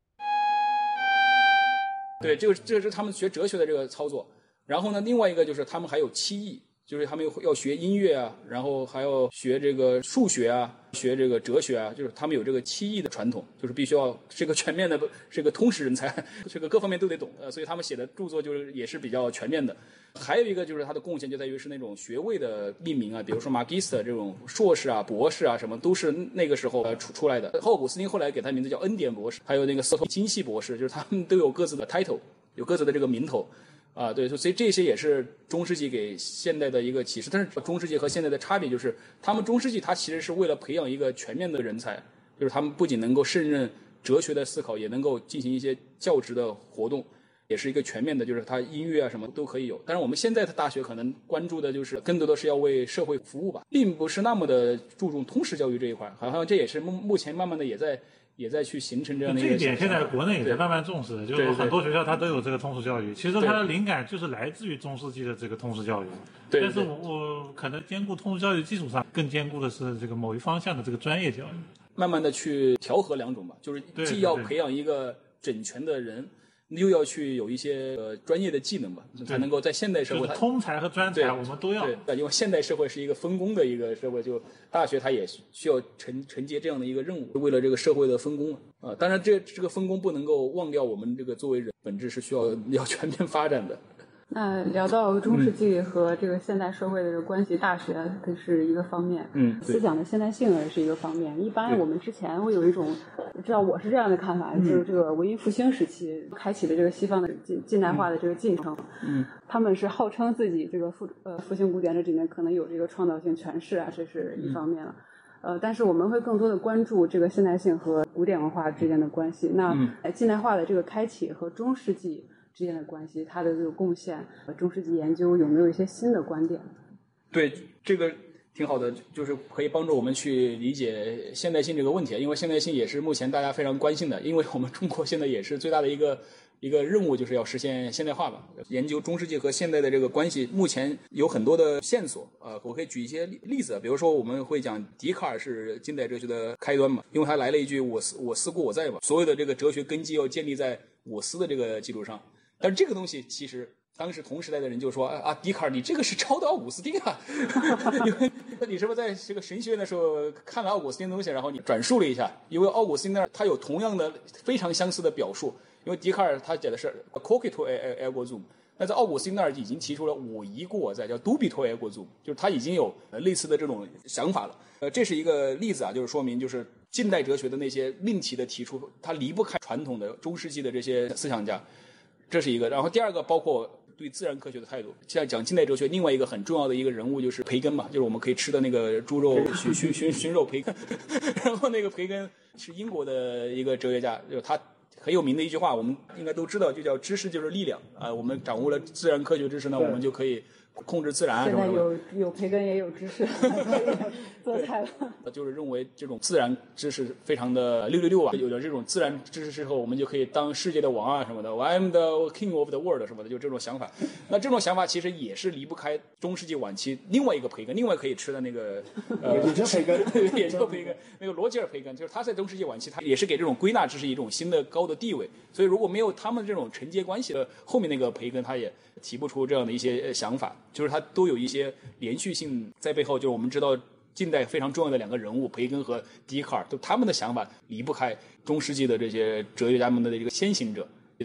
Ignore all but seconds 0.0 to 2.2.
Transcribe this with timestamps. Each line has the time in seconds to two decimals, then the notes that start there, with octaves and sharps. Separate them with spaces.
0.22 G#5
0.98 G5